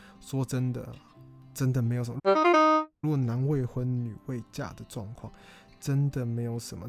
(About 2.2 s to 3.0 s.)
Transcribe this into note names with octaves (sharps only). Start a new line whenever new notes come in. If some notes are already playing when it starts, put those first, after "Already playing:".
G3
D#4
F4
D#4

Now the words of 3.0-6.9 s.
如果男未婚女未嫁的状况，真的没有什么。